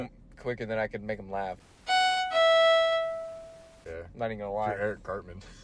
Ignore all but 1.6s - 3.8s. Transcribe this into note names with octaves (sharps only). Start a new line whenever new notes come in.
F#5
E5